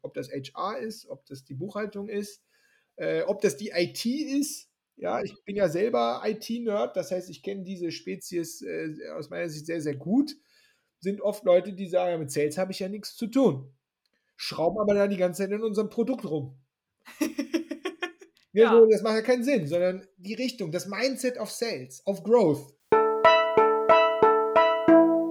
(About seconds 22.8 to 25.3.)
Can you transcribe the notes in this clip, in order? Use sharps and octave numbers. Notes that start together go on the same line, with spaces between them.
A4
E5 B5
A4
E5 B5
A4
E5 B5
E4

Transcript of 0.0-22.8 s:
Ob das HR ist, ob das die Buchhaltung ist, äh, ob das die IT ist, ja, ich bin ja selber IT-Nerd, das heißt, ich kenne diese Spezies äh, aus meiner Sicht sehr, sehr gut. Sind oft Leute, die sagen, mit Sales habe ich ja nichts zu tun. Schrauben aber dann die ganze Zeit in unserem Produkt rum. ja, ja. So, das macht ja keinen Sinn, sondern die Richtung, das Mindset of Sales, of Growth,